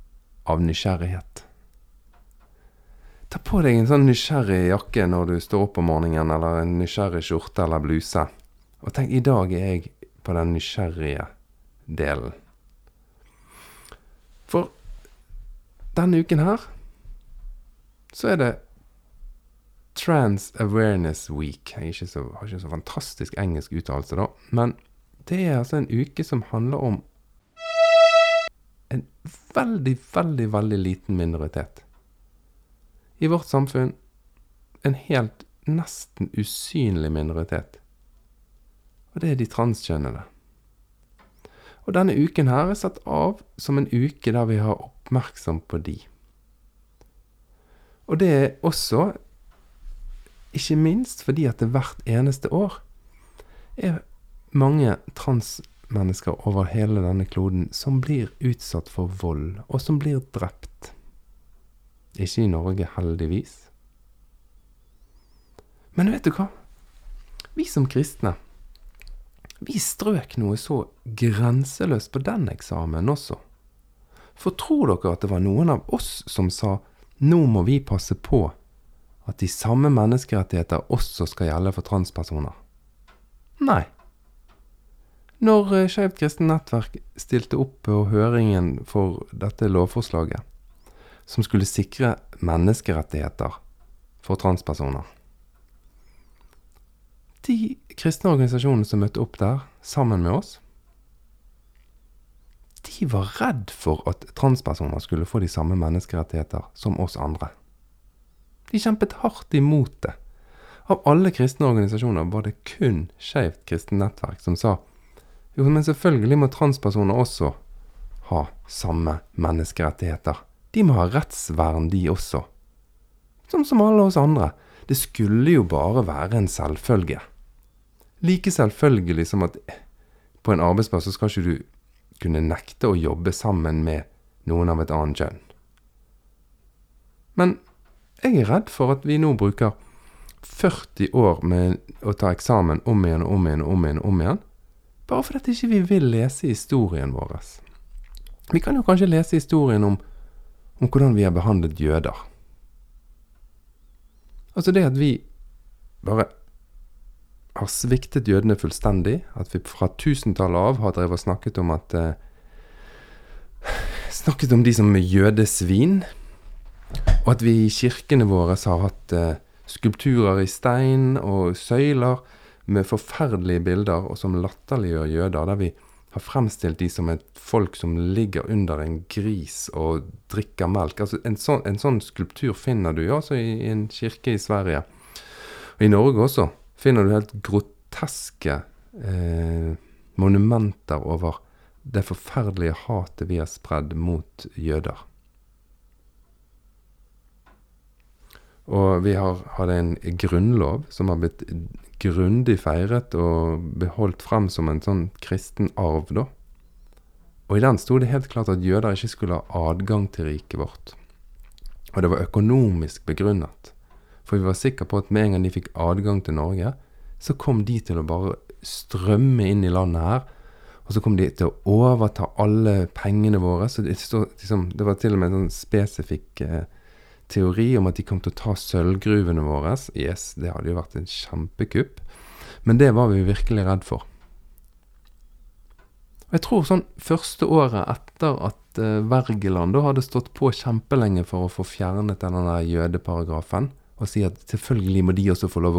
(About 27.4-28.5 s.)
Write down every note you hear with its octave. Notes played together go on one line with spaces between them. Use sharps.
E5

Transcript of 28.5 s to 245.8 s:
en veldig, veldig, veldig liten minoritet. I vårt samfunn en helt nesten usynlig minoritet. Og det er de transkjønnede. Og denne uken her er satt av som en uke der vi har oppmerksom på de. Og det er også, ikke minst fordi at det hvert eneste år er mange transmennesker mennesker over hele denne kloden som blir utsatt for vold, og som blir drept. Ikke i Norge, heldigvis. Men vet du hva? Vi som kristne, vi strøk noe så grenseløst på den eksamen også. For tror dere at det var noen av oss som sa nå må vi passe på at de samme menneskerettigheter også skal gjelde for transpersoner? Nei. Når eh, Skeivt kristent nettverk stilte opp på høringen for dette lovforslaget, som skulle sikre menneskerettigheter for transpersoner De kristne organisasjonene som møtte opp der, sammen med oss, de var redd for at transpersoner skulle få de samme menneskerettigheter som oss andre. De kjempet hardt imot det. Av alle kristne organisasjoner var det kun Skeivt kristent nettverk som sa jo, men selvfølgelig må transpersoner også ha samme menneskerettigheter. De må ha rettsvern, de også. Som som alle oss andre. Det skulle jo bare være en selvfølge. Like selvfølgelig som at på en arbeidsplass så skal ikke du kunne nekte å jobbe sammen med noen av et annet kjønn. Men jeg er redd for at vi nå bruker 40 år med å ta eksamen om igjen og om igjen og om igjen. og om igjen bare fordi ikke vi ikke vil lese historien vår. Vi kan jo kanskje lese historien om, om hvordan vi har behandlet jøder. Altså det at vi bare har sviktet jødene fullstendig, at vi fra tusentallet av har drevet og snakket om at eh, Snakket om de som jødesvin, og at vi i kirkene våre har hatt eh, skulpturer i stein og søyler med forferdelige bilder og som latterliggjør jøder, der vi har fremstilt de som et folk som ligger under en gris og drikker melk. Altså En sånn, en sånn skulptur finner du jo altså i, i, en kirke i Sverige. Og i Norge også finner du helt groteske eh, monumenter over det forferdelige hatet vi har spredd mot jøder. Og vi har hatt en grunnlov som har blitt grundig feiret og beholdt frem som en sånn kristen arv, da. Og i den sto det helt klart at jøder ikke skulle ha adgang til riket vårt. Og det var økonomisk begrunnet. For vi var sikre på at med en gang de fikk adgang til Norge, så kom de til å bare strømme inn i landet her. Og så kom de til å overta alle pengene våre. Så det, stod, liksom, det var til og med en sånn spesifikk eh, teori om at de kom til å ta sølvgruvene våre. Yes, det hadde jo vært en kjempekupp. Men det var vi virkelig redd for. Og jeg tror sånn første året etter at uh, Wergeland da hadde stått på kjempelenge for å få fjernet denne jødeparagrafen, og si at selvfølgelig må de også få lov